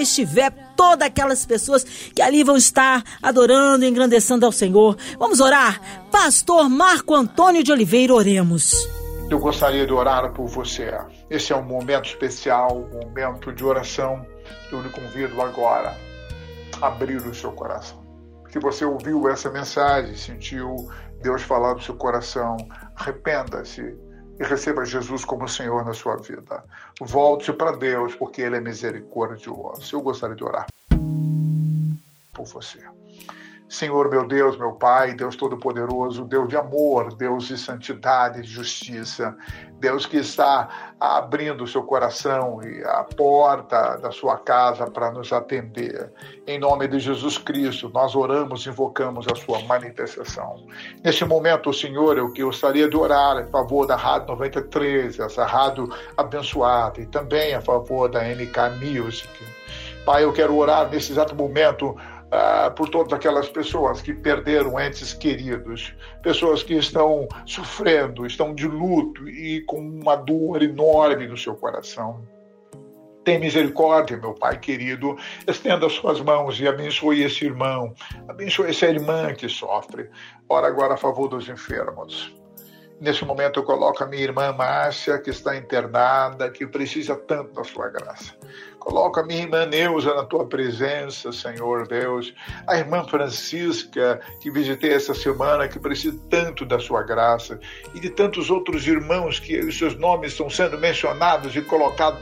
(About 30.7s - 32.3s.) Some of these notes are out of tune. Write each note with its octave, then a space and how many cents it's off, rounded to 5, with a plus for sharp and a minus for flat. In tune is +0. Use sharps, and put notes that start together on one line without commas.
D#3 +0 C#4 +0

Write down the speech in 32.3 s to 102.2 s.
por você. Senhor, meu Deus, meu Pai, Deus Todo-Poderoso, Deus de amor, Deus de santidade e justiça, Deus que está abrindo o seu coração e a porta da sua casa para nos atender. Em nome de Jesus Cristo, nós oramos e invocamos a sua manifestação. Neste momento, Senhor, eu gostaria de orar em favor da Rádio 93, essa rádio abençoada, e também a favor da MK Music. Pai, eu quero orar nesse exato momento ah, por todas aquelas pessoas que perderam entes queridos, pessoas que estão sofrendo, estão de luto e com uma dor enorme no seu coração. Tem misericórdia, meu Pai querido. Estenda as suas mãos e abençoe esse irmão, abençoe essa irmã que sofre. Ora agora a favor dos enfermos. Nesse momento eu coloco a minha irmã Márcia, que está internada, que precisa tanto da sua graça. Coloca a minha irmã Neuza na tua presença, Senhor Deus. A irmã Francisca, que visitei essa semana, que precisa tanto da sua graça. E de tantos outros irmãos que os seus nomes estão sendo mencionados e colocados